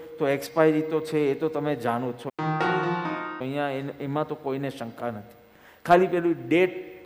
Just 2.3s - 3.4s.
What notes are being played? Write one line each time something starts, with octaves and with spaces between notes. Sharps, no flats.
D#3
F3 F#4 A#4
F3
D#4